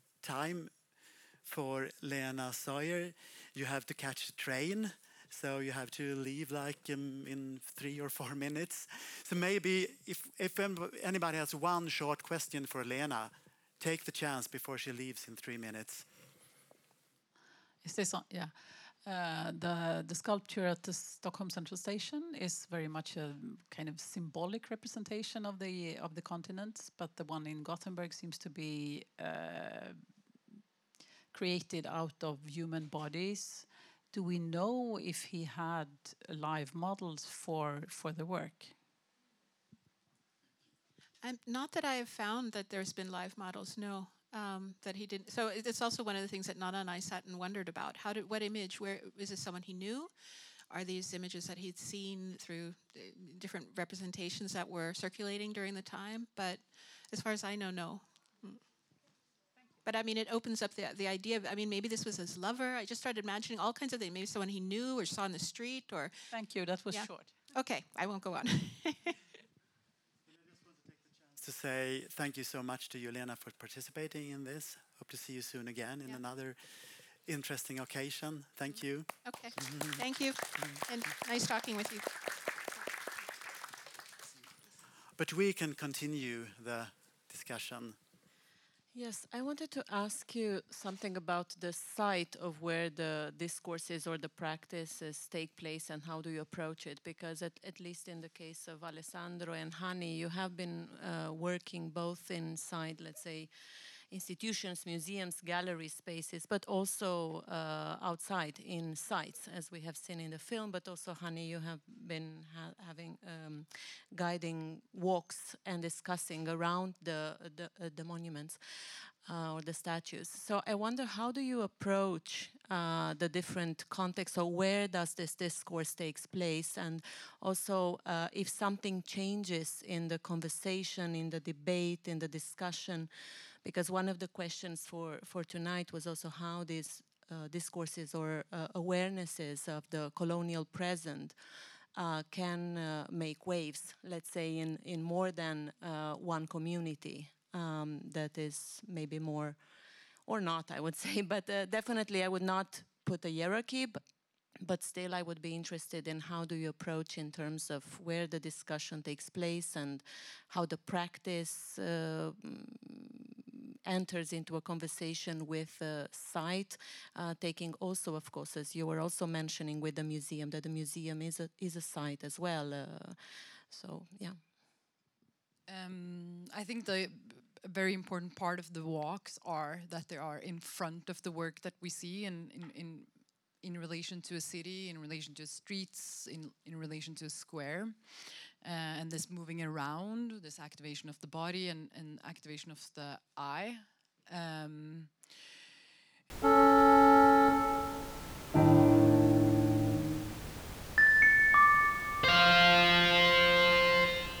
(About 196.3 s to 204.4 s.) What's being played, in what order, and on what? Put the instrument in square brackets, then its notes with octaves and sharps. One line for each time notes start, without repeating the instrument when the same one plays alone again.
[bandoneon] C#4 A4
[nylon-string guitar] A2 D#3 D4 E4 E5
[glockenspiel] A6
C#7
D6
[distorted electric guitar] C5 F5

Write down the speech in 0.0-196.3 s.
time for Lena Sawyer. You have to catch a train so you have to leave like um, in three or four minutes. So maybe if, if anybody has one short question for Lena, take the chance before she leaves in three minutes. Is this on? Yeah. Uh, the the sculpture at the Stockholm Central Station is very much a kind of symbolic representation of the of the continent, but the one in Gothenburg seems to be uh, created out of human bodies do we know if he had live models for for the work? Um, not that I have found that there's been live models. No, um, that he didn't. So it's also one of the things that Nana and I sat and wondered about. How did what image? Where is this someone he knew, are these images that he'd seen through uh, different representations that were circulating during the time. But as far as I know, no. But I mean, it opens up the the idea of. I mean, maybe this was his lover. I just started imagining all kinds of things. Maybe someone he knew or saw in the street, or. Thank you. That was Yeah. short. Okay, I won't go on. to say thank you so much to Yelena for participating in this. Hope to see you soon again in Yeah. another interesting occasion. Thank you. Okay, mm-hmm. thank you, and nice talking with you. But we can continue the discussion. Yes, I wanted to ask you something about the site of where the discourses or the practices take place and how do you approach it? Because at, at least in the case of Alessandro and Hanni, you have been uh, working both inside, let's say, institutions, museums, gallery spaces, but also uh, outside in sites, as we have seen in the film. But also, Hanni, you have been ha- having um, guiding walks and discussing around the the, uh, the monuments uh, or the statues. So I wonder, how do you approach uh, the different contexts, or where does this discourse takes place, and also uh, if something changes in the conversation, in the debate, in the discussion, because one of the questions for for tonight was also how these uh, discourses or uh, awarenesses of the colonial present uh, can make waves, let's say, in, in more than one community um, that is maybe more, or not, I would say, but uh, definitely I would not put a hierarchy, but, but still I would be interested in how do you approach in terms of where the discussion takes place and how the practice uh, mm, enters into a conversation with the site, uh, taking also, of course, as you were also mentioning with the museum, that the museum is a, is a site as well. Uh, so, yeah. Um, I think the a very important part of the walks are that they are in front of the work that we see in in in, in relation to a city, in relation to streets, in in relation to a square, uh, and this moving around, this activation of the body and, and activation of the eye. Um,